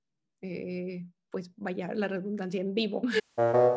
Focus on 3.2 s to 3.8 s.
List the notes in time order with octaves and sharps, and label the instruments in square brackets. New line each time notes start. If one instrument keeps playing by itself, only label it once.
[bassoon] A#2
B2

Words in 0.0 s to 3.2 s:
eh, pues vaya la redundancia en vivo,